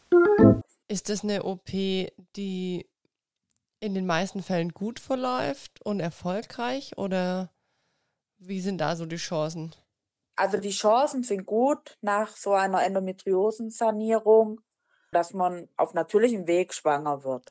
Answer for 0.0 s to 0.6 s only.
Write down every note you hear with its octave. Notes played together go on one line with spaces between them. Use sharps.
F4
G#4
A2 G#3 A3 C4 E4 A4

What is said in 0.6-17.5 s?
Ist das eine OP, die in den meisten Fällen gut verläuft und erfolgreich oder wie sind da so die Chancen? Also die Chancen sind gut nach so einer Endometriosensanierung, dass man auf natürlichem Weg schwanger wird.